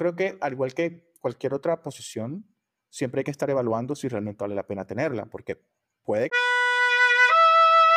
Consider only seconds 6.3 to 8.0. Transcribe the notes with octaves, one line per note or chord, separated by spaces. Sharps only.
B4
E5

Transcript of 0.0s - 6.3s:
creo que al igual que cualquier otra posición, siempre hay que estar evaluando si realmente vale la pena tenerla, porque puede